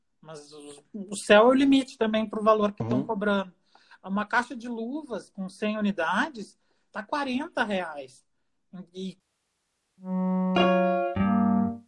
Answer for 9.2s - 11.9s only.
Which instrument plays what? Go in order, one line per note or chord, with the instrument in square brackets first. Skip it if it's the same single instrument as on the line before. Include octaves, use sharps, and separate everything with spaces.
[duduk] F#3
[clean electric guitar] F4 C#5
[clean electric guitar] G2 [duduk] A#3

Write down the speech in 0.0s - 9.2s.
Mas o, o céu é o limite também para o valor que estão uhum. cobrando. Uma caixa de luvas com 100 unidades está 40 reais. E